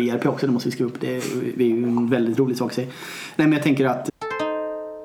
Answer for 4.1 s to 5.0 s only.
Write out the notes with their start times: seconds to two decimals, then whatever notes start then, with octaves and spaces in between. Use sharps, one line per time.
4.21 A4
4.30 C5
4.39 D#4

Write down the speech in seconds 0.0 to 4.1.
ERP också. Det måste vi skriva upp. Det är, det är ju en väldigt rolig sak att säga. Nej men jag tänker att